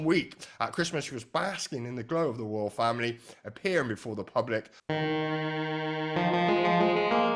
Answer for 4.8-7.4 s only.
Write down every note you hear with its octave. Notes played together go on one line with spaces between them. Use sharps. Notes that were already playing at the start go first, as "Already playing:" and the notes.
D#3
F3
F3
G#3
F3
G#3
G#3
A#3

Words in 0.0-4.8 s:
week. At Christmas, he was basking in the glow of the royal family, appearing before the public